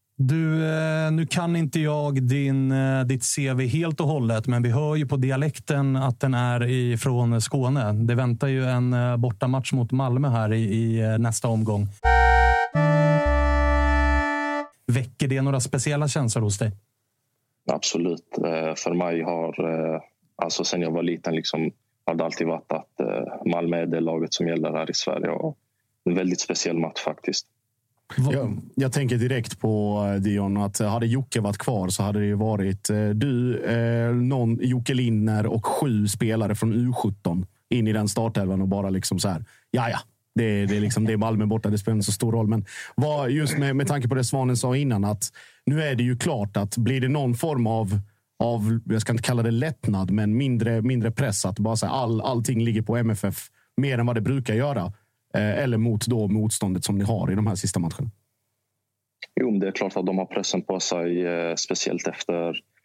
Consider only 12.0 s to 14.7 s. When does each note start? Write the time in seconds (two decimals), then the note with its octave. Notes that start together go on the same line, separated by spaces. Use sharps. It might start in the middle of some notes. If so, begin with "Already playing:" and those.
12.05 B1 A#4 F#5 G5
12.75 D#3 D4 D5 E5
13.26 C2